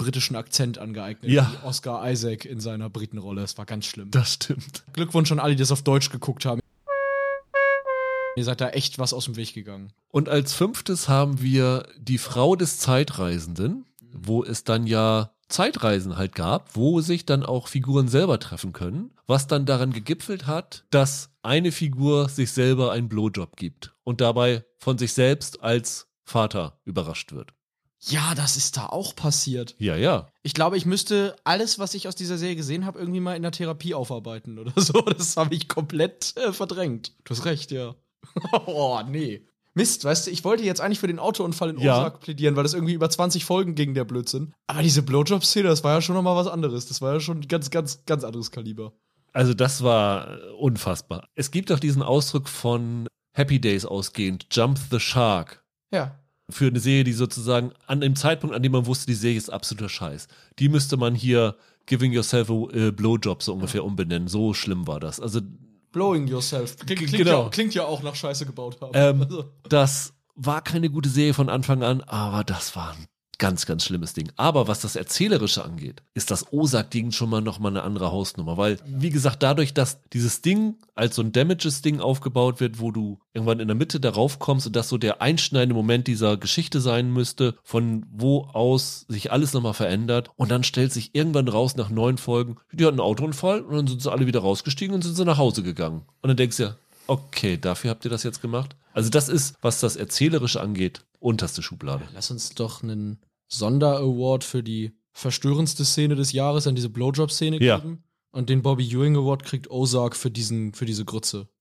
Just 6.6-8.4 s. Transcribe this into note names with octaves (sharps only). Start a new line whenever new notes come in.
C#5
C#5
C5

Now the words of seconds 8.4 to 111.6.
Ihr seid da echt was aus dem Weg gegangen. Und als fünftes haben wir die Frau des Zeitreisenden, wo es dann ja Zeitreisen halt gab, wo sich dann auch Figuren selber treffen können, was dann daran gegipfelt hat, dass eine Figur sich selber einen Blowjob gibt und dabei von sich selbst als Vater überrascht wird. Ja, das ist da auch passiert. Ja, ja. Ich glaube, ich müsste alles, was ich aus dieser Serie gesehen habe, irgendwie mal in der Therapie aufarbeiten oder so. Das habe ich komplett äh, verdrängt. Du hast recht, ja. oh, nee. Mist, weißt du, ich wollte jetzt eigentlich für den Autounfall in Ja. Osaka plädieren, weil das irgendwie über 20 Folgen ging, der Blödsinn. Aber diese Blowjob-Szene, das war ja schon noch mal was anderes. Das war ja schon ganz, ganz, ganz anderes Kaliber. Also das war äh, unfassbar. Es gibt auch diesen Ausdruck von Happy Days ausgehend, Jump the Shark. Ja. Für eine Serie, die sozusagen an dem Zeitpunkt, an dem man wusste, die Serie ist absoluter Scheiß. Die müsste man hier Giving Yourself a äh, Blowjob so ungefähr umbenennen. So schlimm war das. Also Blowing yourself. Klingt, Genau. ja, klingt ja auch nach Scheiße gebaut haben. ähm, Also. das war keine gute Serie von Anfang an, aber das war ein ganz, ganz schlimmes Ding. Aber was das Erzählerische angeht, ist das Osak-Ding schon mal noch mal eine andere Hausnummer. Weil, wie gesagt, dadurch, dass dieses Ding als so ein Damages-Ding aufgebaut wird, wo du irgendwann in der Mitte darauf kommst und das so der einschneidende Moment dieser Geschichte sein müsste, von wo aus sich alles nochmal verändert. Und dann stellt sich irgendwann raus nach neun Folgen, die hatten einen Autounfall und dann sind sie alle wieder rausgestiegen und sind sie nach Hause gegangen. Und dann denkst du ja, okay, dafür habt ihr das jetzt gemacht? Also das ist, was das Erzählerische angeht, unterste Schublade. Lass uns doch einen Sonder-Award für die verstörendste Szene des Jahres an diese Blowjob-Szene Ja. geben. Und den Bobby Ewing Award kriegt Ozark für diesen, für diese Grütze.